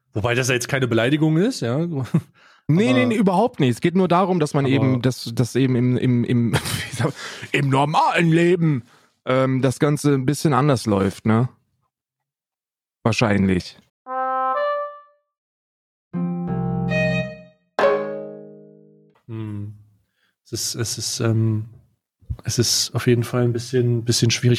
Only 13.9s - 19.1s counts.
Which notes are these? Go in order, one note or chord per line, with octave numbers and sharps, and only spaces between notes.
C4
D5
F3 C4
C2
D#5
D#3 G#3 C#5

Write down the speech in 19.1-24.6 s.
Hm. Es ist, es ist, ähm, es ist auf jeden Fall ein bisschen, bisschen schwierig.